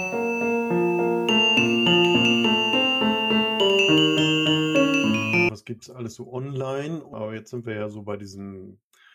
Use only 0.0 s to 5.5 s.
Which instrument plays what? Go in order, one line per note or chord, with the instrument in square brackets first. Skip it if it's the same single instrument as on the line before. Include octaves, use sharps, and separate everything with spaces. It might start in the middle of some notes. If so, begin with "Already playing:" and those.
Already playing: [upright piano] F#3 [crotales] E7
[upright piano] A#3
A#3
F3
A#3
[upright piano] A3 [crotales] F7
[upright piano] A#2 [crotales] E7
[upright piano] F3 [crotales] F#7
[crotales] F7
[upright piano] A#2
[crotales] E7
[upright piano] A3 [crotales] F7
[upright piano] C4 [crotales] F7
[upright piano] A3
A3
[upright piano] G3 [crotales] F#7
[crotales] F7
E7
[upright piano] D#3
[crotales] F#7
[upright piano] D#3 [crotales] G7
[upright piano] D#3 [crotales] F#7
[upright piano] C#4 [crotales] E7
[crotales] E7
[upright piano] A2
[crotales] D#7
[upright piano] F3 [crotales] D7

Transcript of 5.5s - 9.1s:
Was gibt's alles so online? Aber jetzt sind wir ja so bei diesem